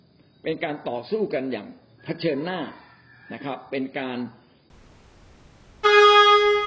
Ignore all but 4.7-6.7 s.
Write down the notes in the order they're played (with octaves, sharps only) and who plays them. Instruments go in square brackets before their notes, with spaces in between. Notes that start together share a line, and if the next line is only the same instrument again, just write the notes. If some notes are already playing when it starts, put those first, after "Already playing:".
[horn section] G#4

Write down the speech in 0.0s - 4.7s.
เป็นการต่อสู้กันอย่างเผชิญหน้านะครับ เป็นการ